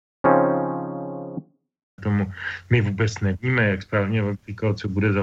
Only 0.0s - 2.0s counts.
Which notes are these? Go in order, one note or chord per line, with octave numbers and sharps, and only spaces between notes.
C#3 F3 C4 C#4 D#4